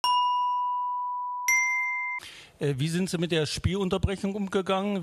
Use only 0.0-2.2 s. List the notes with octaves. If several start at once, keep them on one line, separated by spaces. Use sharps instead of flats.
B5
C7